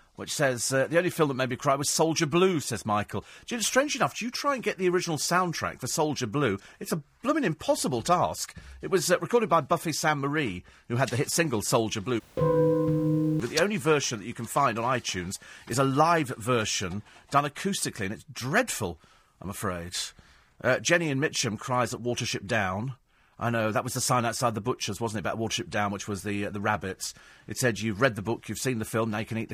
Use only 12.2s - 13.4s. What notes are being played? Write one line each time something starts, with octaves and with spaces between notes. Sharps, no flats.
D#3 B4 C5
D#3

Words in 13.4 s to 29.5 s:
but the only version that you can find on iTunes is a live version done acoustically, and it's dreadful. I'm afraid. Uh, Jenny and Mitcham cries at Watership Down. I know that was the sign outside the butchers, wasn't it? About Watership Down, which was the uh, the rabbits. It said you've read the book, you've seen the film, now you can eat the